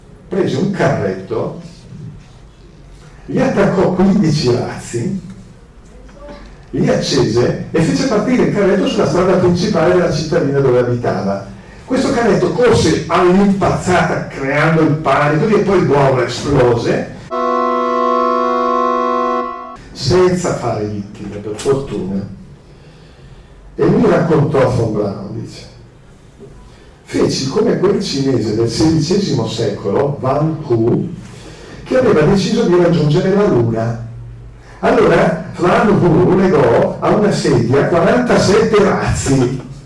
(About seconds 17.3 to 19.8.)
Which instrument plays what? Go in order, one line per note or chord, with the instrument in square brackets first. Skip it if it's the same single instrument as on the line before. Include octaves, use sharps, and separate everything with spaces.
[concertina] B3 F4 F#4 E5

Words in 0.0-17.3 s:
prese un carretto, gli attaccò 15 razzi, li accese e fece partire il carretto sulla strada principale della cittadina dove abitava. Questo carretto corse all'impazzata creando il panico e poi l'uovo esplose